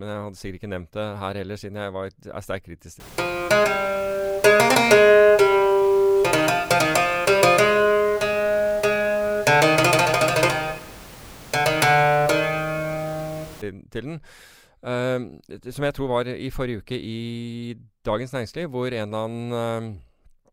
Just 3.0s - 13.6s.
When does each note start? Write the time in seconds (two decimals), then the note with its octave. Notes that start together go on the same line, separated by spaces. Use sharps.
3.18 F3
3.51 G#3
3.66 G3
4.44 G#3
4.60 A#3
4.70 C4
4.76 A#3
4.91 G#3
5.39 G3
6.25 F3
6.33 D#3
6.48 F3
6.71 F3
6.80 D#3
6.95 F3
7.27 G3
7.43 F3
7.58 G#3
8.21 G#3
8.83 G#3
9.47 D3
9.62 D#3
9.78 D#3
9.84 F3
9.93 D#3
9.99 F3
10.07 D#3
10.14 F3
10.21 D#3
10.28 F3
10.36 D#3
10.43 F3
10.50 D#3
11.53 D3
11.66 D#3
11.82 D3
12.29 D#3